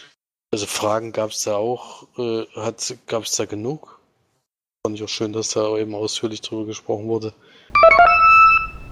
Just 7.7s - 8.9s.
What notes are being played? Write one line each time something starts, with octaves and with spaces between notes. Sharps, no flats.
D6
E5
C#6
F5
E6